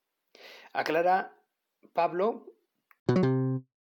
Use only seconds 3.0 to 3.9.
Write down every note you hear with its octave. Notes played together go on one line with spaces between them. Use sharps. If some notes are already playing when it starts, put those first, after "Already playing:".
B2
F#3
C3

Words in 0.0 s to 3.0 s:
Aclara Pablo